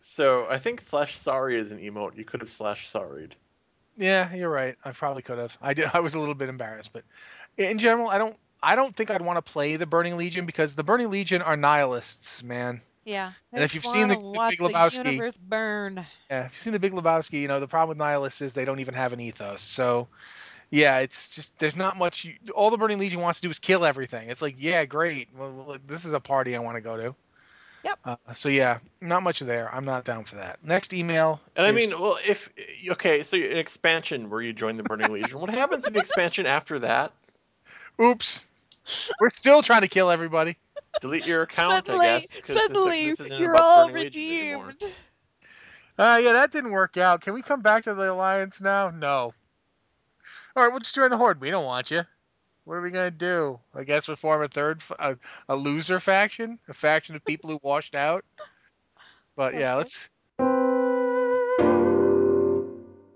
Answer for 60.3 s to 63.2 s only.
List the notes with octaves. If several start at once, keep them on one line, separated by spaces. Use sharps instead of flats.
C4 B4
F#2 C3 G3 A#3 D4 F4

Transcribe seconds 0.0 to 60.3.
So I think slash sorry is an emote. You could have slash sorried. Yeah, you're right. I probably could have. I did. I was a little bit embarrassed, but in general, I don't. I don't think I'd want to play the Burning Legion because the Burning Legion are nihilists, man. Yeah. And if you've seen the- the watch Big Lebowski- the universe burn. Yeah, if you've seen the Big Lebowski, you know the problem with nihilists is they don't even have an ethos. So, yeah, it's just there's not much. You, all the Burning Legion wants to do is kill everything. It's like, yeah, great. Well, well, this is a party I want to go to. Yep. Uh, so yeah, not much there. I'm not down for that. Next email. And I mean, well, if okay, so an expansion where you join the Burning Legion, what happens in the expansion after that? oops, we're still trying to kill everybody. Delete your account, suddenly, I guess. 'cause this- suddenly, this isn't you're all Burning redeemed. Uh, yeah, that didn't work out. Can we come back to the alliance now? No. All right, we'll just join the horde. We don't want you. What are we gonna do? I guess we form a third, a loser faction, a faction of people who washed out. But yeah, let's.